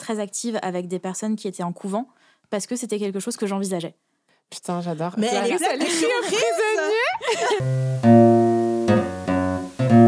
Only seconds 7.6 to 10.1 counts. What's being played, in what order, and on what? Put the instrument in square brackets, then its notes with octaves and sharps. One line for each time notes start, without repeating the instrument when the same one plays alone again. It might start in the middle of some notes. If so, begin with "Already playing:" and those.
Already playing: [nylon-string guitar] C3
A#2
G#2
F#2
F#2
C3
A#2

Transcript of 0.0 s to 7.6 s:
très actives avec des personnes qui étaient en couvent parce que c'était quelque chose que j'envisageais. Putain, j'adore. Mais elle, écrit, elle écrit aux prisonniers.